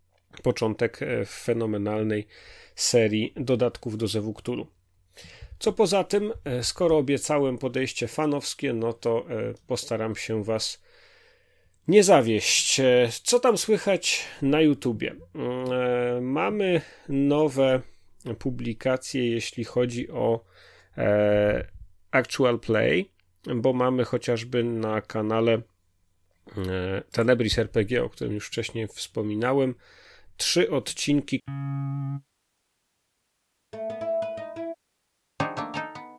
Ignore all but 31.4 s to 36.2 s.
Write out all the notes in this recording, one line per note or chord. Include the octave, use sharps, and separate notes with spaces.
C#3
A3
B3
E4
B4
D#4
E4
F3 G3 D4 D#4 F#4 G#4
A3 A#3 D4
D#4 A4 A#4
B3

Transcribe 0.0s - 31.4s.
początek fenomenalnej serii dodatków do Zewu Cthulhu. Co poza tym, skoro obiecałem podejście fanowskie, no to postaram się Was nie zawieść. Co tam słychać na YouTubie? E, mamy nowe publikacje, jeśli chodzi o e, Actual Play, bo mamy chociażby na kanale e, Tenebris RPG, o którym już wcześniej wspominałem, trzy odcinki